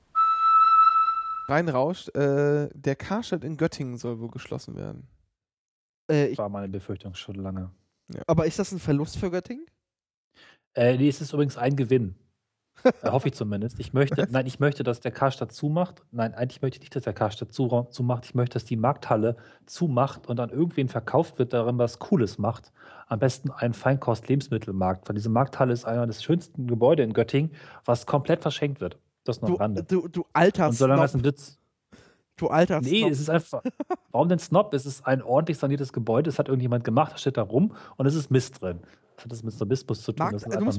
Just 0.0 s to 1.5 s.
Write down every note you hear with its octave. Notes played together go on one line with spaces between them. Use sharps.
E6